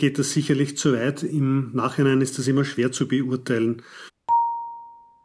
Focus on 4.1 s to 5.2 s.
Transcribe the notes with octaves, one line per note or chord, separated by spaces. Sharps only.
A#5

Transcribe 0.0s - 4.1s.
geht das sicherlich zu weit. Im Nachhinein ist das immer schwer zu beurteilen.